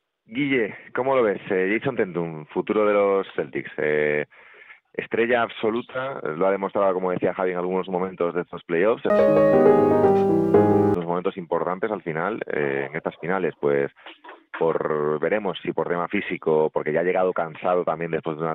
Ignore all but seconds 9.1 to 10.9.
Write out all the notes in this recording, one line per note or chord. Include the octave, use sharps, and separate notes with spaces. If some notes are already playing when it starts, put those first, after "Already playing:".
Already playing: G#3 D#5
C#5
D#3
C#5
B3 G4
G#4
G#2
D#4
G3 G4
E3
G#2 G#4
G4